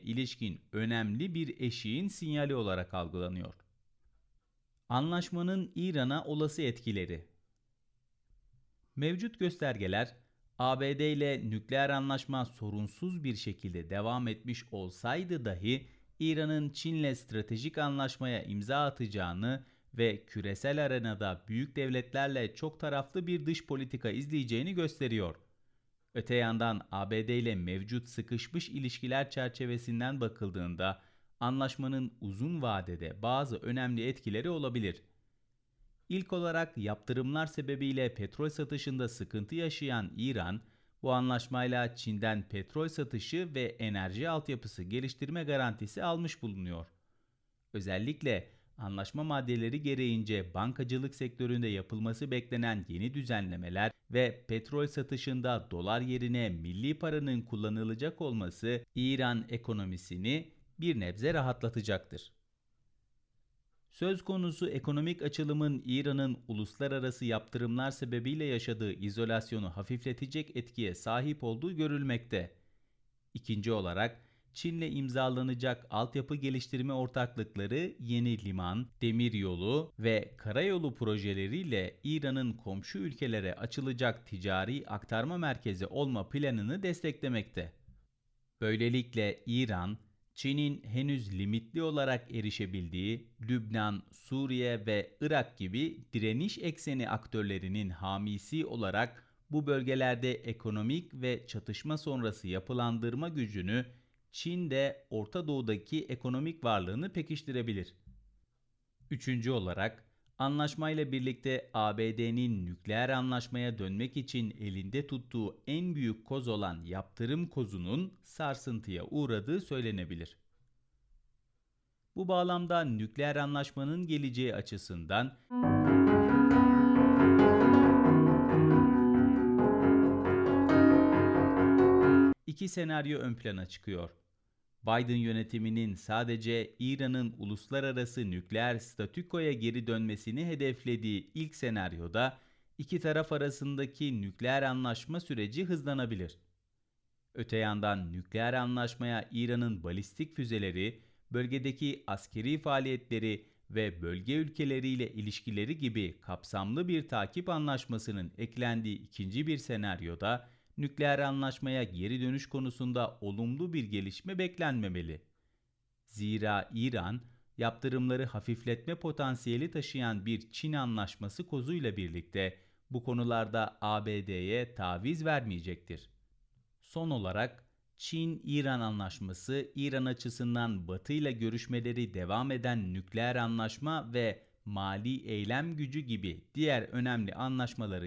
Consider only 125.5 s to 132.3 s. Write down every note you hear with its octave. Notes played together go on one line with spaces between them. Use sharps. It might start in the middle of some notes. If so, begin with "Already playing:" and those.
Already playing: B3
G#1
F#2 C#3
C#2 G#3
C#3 B3
C#2 B3
C#3
F#1
F#2 C#3
F#1 G#3
F#2 C#3 B3
C#4
F#1 B3
F#2 D#3
F#1
F#2 D#3
C#2 B3
B2
C#2
B2
F#1 G#3
F#2 C#3
F#1
F#2 C#3
F#1 C#4
F#2 C#3 D#4
F#1
F#2 C#3
F#1
F#2 C#3
F#1 F#4
F#2 C#3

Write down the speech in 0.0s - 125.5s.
ilişkin önemli bir eşiğin sinyali olarak algılanıyor. Anlaşmanın İran'a olası etkileri Mevcut göstergeler ABD ile nükleer anlaşma sorunsuz bir şekilde devam etmiş olsaydı dahi İran'ın Çin'le stratejik anlaşmaya imza atacağını ve küresel arenada büyük devletlerle çok taraflı bir dış politika izleyeceğini gösteriyor. Öte yandan ABD ile mevcut sıkışmış ilişkiler çerçevesinden bakıldığında anlaşmanın uzun vadede bazı önemli etkileri olabilir. İlk olarak yaptırımlar sebebiyle petrol satışında sıkıntı yaşayan İran, bu anlaşmayla Çin'den petrol satışı ve enerji altyapısı geliştirme garantisi almış bulunuyor. Özellikle anlaşma maddeleri gereğince bankacılık sektöründe yapılması beklenen yeni düzenlemeler ve petrol satışında dolar yerine milli paranın kullanılacak olması İran ekonomisini bir nebze rahatlatacaktır. Söz konusu ekonomik açılımın İran'ın uluslararası yaptırımlar sebebiyle yaşadığı izolasyonu hafifletecek etkiye sahip olduğu görülmekte. İkinci olarak Çin'le imzalanacak altyapı geliştirme ortaklıkları yeni liman, demiryolu ve karayolu projeleriyle İran'ın komşu ülkelere açılacak ticari aktarma merkezi olma planını desteklemekte. Böylelikle İran, Çin'in henüz limitli olarak erişebildiği Lübnan, Suriye ve Irak gibi direniş ekseni aktörlerinin hamisi olarak bu bölgelerde ekonomik ve çatışma sonrası yapılandırma gücünü Çin de Orta Doğu'daki ekonomik varlığını pekiştirebilir. Üçüncü olarak anlaşmayla birlikte ABD'nin nükleer anlaşmaya dönmek için elinde tuttuğu en büyük koz olan yaptırım kozunun sarsıntıya uğradığı söylenebilir. Bu bağlamda nükleer anlaşmanın geleceği açısından